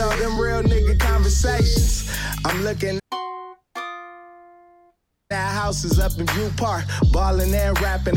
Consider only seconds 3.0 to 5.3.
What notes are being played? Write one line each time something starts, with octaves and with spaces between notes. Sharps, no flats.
F#4 C6
F4 D6 D#6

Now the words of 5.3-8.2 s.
at houses up in View Park, ballin' and rapping.